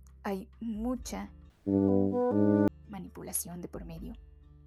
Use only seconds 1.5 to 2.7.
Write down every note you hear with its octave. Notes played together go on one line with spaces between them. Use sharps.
G2 D4
B3
B3
G#2 D4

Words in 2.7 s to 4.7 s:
manipulación de por medio.